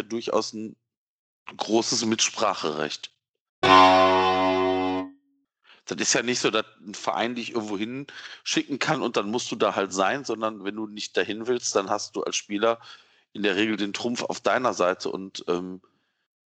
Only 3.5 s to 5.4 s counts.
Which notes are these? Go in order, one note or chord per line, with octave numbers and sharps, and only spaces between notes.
F#2 B2 F#4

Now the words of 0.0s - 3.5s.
durchaus ein großes Mitspracherecht.